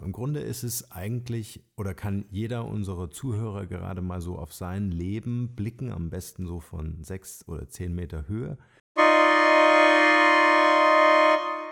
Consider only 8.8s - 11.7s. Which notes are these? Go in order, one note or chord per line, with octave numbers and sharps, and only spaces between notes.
D#4 F4 D5 D#5 C6 C#6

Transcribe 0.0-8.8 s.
Im Grunde ist es eigentlich oder kann jeder unserer Zuhörer gerade mal so auf sein Leben blicken, am besten so von sechs oder zehn Meter Höhe